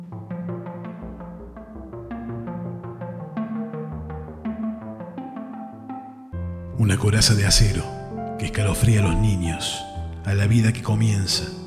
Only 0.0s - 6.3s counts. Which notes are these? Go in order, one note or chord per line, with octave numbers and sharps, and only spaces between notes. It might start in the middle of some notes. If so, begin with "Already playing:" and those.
Already playing: F3
A2
F3
A#2
F3
A3
A#1
F3
A#1
A3
C2
A#2
A#3
A#2
F3
A#2
A#2
F3
D#3
A3
D#3
D#3
D#2
D#3
D#2
A3
A3
A2
F3
C4
A3
C4
A2
C4